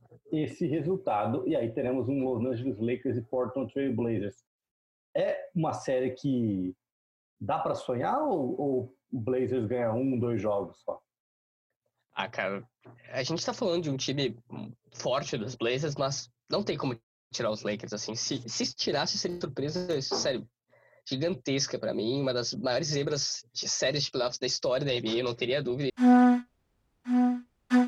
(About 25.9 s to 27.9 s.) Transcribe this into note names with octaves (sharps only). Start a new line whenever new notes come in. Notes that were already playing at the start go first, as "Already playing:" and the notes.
B3
B3
B3